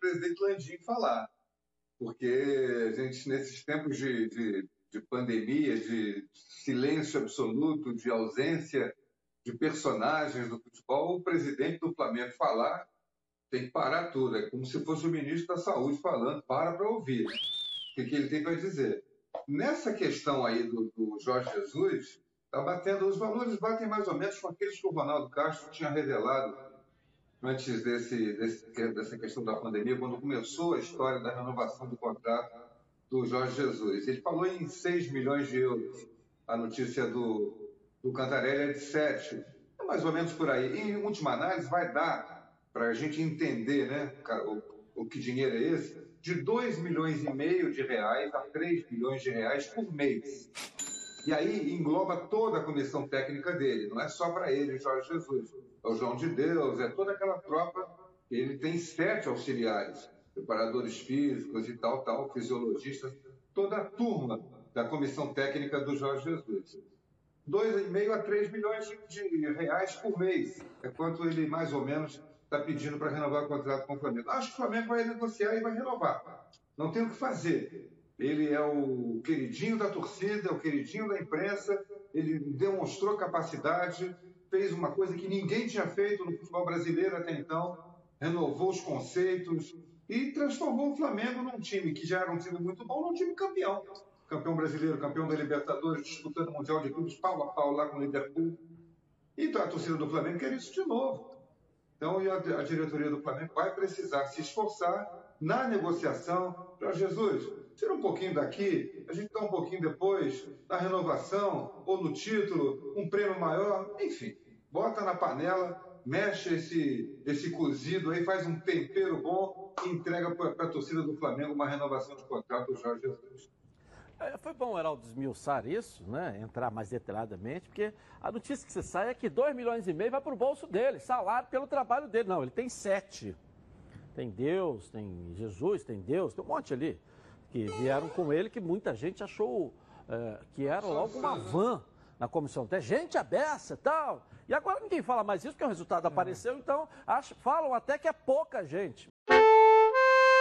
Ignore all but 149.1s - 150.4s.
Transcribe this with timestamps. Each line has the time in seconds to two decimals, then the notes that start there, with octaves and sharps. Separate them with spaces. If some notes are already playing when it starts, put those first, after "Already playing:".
149.30 C4 F#4 A4
149.92 C5